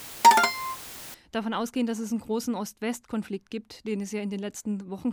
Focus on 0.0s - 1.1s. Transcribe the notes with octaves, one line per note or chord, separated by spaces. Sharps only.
A#5
A5
F5
C6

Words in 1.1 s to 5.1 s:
davon ausgehen, dass es einen großen Ost-West-Konflikt gibt, den es ja in den letzten Wochen